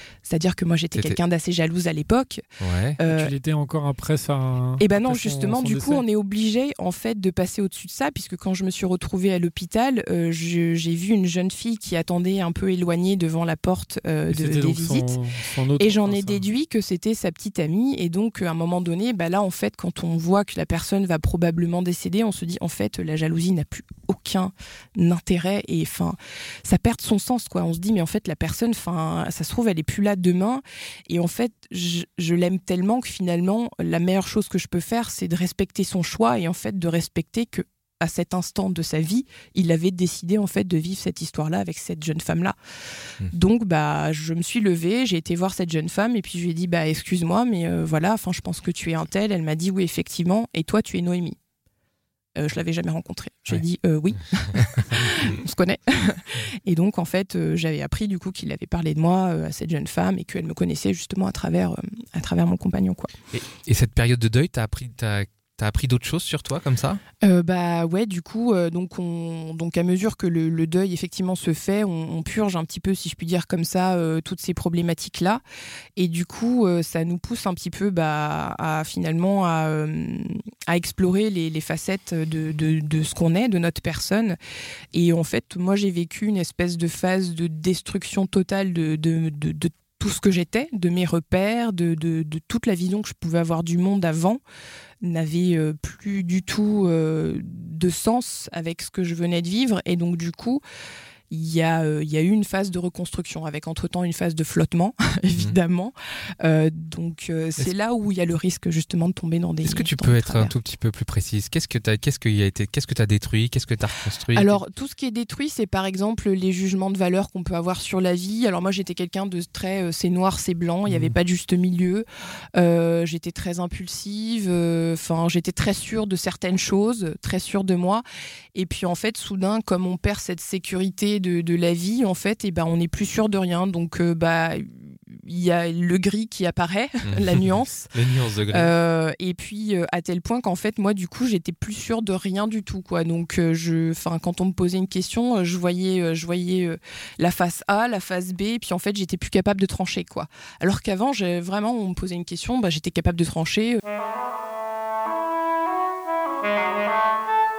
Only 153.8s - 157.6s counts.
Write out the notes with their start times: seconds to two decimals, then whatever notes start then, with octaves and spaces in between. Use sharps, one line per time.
153.85 G#3
153.99 A3
154.15 B3
154.30 A3
155.06 E4
155.66 F#4
156.07 E4
156.26 C#4
156.42 G#3
156.58 F#3
156.72 G#3
156.88 A3
157.28 A4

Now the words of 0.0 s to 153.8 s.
C'est-à-dire que moi, j'étais quelqu'un d'assez jalouse à l'époque. Ouais. Euh, Tu l'étais encore après ça. et ben non, justement, du coup, on est. obligé en fait de passer au-dessus de ça, puisque quand je me suis retrouvée à l'hôpital, euh, j'ai vu une jeune fille qui attendait un peu éloignée devant la porte euh, de, des visites. Et j'en ai déduit que c'était sa petite amie. Et donc, à un moment donné, bah là, en fait, quand on voit que la personne va probablement décéder, on se dit, en fait, la jalousie n'a plus aucun intérêt. Et enfin, ça perd son sens, quoi. On se dit, mais en fait, la personne, enfin, ça se trouve, elle est plus là demain. Et en fait, je, je l'aime tellement que finalement, la meilleure chose que je peux faire, c'est de respecter son choix et en fait, de respecter que à cet instant de sa vie, il avait décidé en fait de vivre cette histoire-là avec cette jeune femme-là. Hmm. Donc bah je me suis levée, j'ai été voir cette jeune femme et puis je lui ai dit bah excuse-moi mais euh, voilà, enfin je pense que tu es un tel. Elle m'a dit oui effectivement et toi tu es Noémie. Euh, je l'avais jamais rencontré. J'ai Ouais. dit euh, oui, on se connaît. et donc en fait, euh, j'avais appris du coup qu'il avait parlé de moi à cette jeune femme et qu'elle me connaissait justement à travers à travers mon compagnon quoi. Et cette période de deuil, t'as appris, t'as, t'as appris d'autres choses sur toi comme ça Euh, bah ouais, du coup, euh, donc on, donc à mesure que le, deuil effectivement se fait, on, purge un petit peu, si je puis dire comme ça, euh, toutes ces problématiques là, et du coup, ça nous pousse un petit peu bah, à finalement à, explorer les, facettes de, ce qu'on est, de notre personne, et en fait, moi j'ai vécu une espèce de phase de destruction totale de, de, de tout ce que j'étais, de mes repères, de, de, toute la vision que je pouvais avoir du monde avant n'avait euh, plus du tout euh, de sens avec ce que je venais de vivre. Et donc du coup il y, a, euh, il y a eu une phase de reconstruction avec entre-temps une phase de flottement évidemment Euh, donc euh, c'est là où il y a le risque justement de tomber dans des Est-ce que tu peux être un tout petit peu plus précise? Qu'est-ce que t'as, qu'est-ce qu'il y a été, qu'est-ce que t'as détruit? Qu'est-ce que t'as reconstruit? Alors, tout ce qui est détruit, c'est par exemple les jugements de valeur qu'on peut avoir sur la vie. Alors, moi, j'étais quelqu'un de très c'est noir, c'est blanc, il n'y avait Mhm. pas de juste milieu. J'étais très impulsive, enfin, j'étais très sûre de certaines choses, très sûre de moi. Et puis, en fait, soudain, comme on perd cette sécurité de, la vie, en fait, et ben, on n'est plus sûr de rien. Donc, euh, bah, y a le gris qui apparaît, Mhm. la nuance. Les nuances de gris. Euh, et puis euh, à tel point qu'en fait moi du coup j'étais plus sûre de rien du tout quoi. Donc euh, je, enfin quand on me posait une question, je voyais, je voyais la face A, la face B, et puis en fait j'étais plus capable de trancher quoi. Alors qu'avant vraiment on me posait une question, bah j'étais capable de trancher.